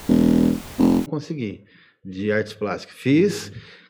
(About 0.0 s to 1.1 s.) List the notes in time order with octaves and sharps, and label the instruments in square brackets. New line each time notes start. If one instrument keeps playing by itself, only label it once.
[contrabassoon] E1
F1